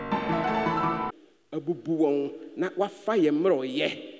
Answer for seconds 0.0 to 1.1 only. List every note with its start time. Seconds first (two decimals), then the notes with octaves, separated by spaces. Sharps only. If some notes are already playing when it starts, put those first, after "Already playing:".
Already playing: F#1
0.11 A1 A5
0.29 E3 E5
0.44 A3 F#5
0.55 A5
0.66 E3 B5
0.77 E6
0.83 E3 D6